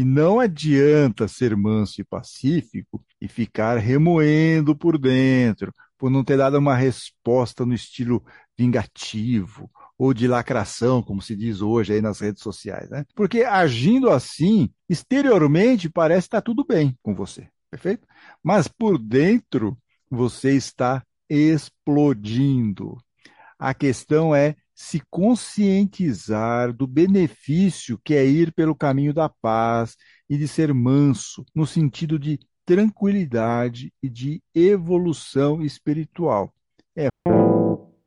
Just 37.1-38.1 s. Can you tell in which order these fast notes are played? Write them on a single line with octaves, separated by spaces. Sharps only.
F3 A2 G3 E3 B3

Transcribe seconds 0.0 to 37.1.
não adianta ser manso e pacífico e ficar remoendo por dentro, por não ter dado uma resposta no estilo vingativo ou de lacração, como se diz hoje aí nas redes sociais, né? Porque agindo assim, exteriormente parece estar tudo bem com você, perfeito? Mas por dentro você está explodindo. A questão é se conscientizar do benefício que é ir pelo caminho da paz e de ser manso, no sentido de tranquilidade e de evolução espiritual. É